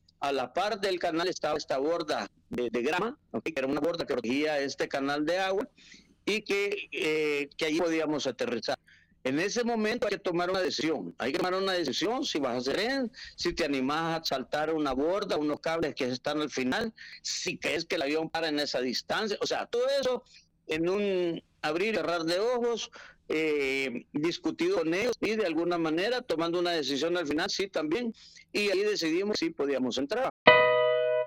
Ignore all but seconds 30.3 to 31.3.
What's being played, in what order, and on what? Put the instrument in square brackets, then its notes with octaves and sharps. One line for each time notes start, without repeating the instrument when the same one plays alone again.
[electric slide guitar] B4 D#5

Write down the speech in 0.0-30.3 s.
a la par del canal estaba esta borda de, grama, que era una borda que protegía este canal de agua y que, eh, que allí podíamos aterrizar. En ese momento hay que tomar una decisión. Hay que tomar una decisión si vas a hacer, si te animas a saltar una borda, unos cables que están al final, si crees que el avión para en esa distancia. O sea, todo eso en un abrir y cerrar de ojos, eh, discutido con ellos y de alguna manera tomando una decisión al final, sí, también. Y ahí decidimos si podíamos entrar.